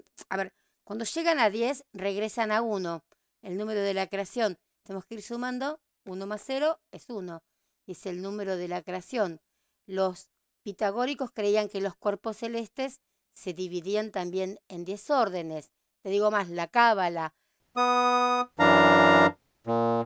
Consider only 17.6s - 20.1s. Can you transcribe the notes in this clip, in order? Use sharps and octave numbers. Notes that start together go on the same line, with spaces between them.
B3 D#6
F#2 E3 D4 F5 A#5
A#2